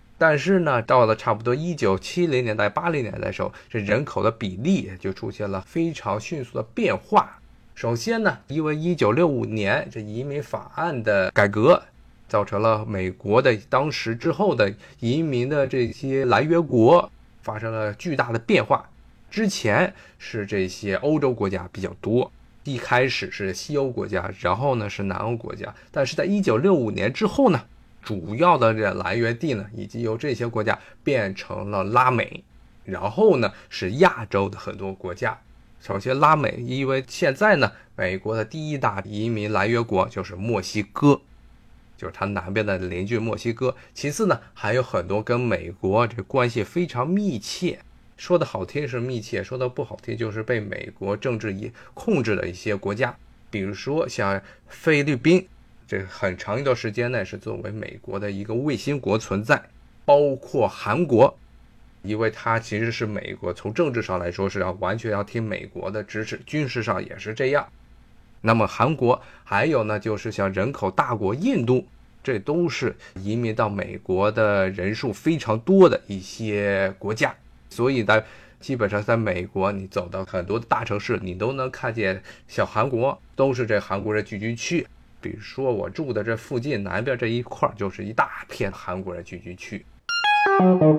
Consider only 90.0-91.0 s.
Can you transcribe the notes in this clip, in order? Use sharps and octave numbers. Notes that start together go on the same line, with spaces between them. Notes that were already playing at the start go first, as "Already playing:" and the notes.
F6
G#5
G4
F#3
D#3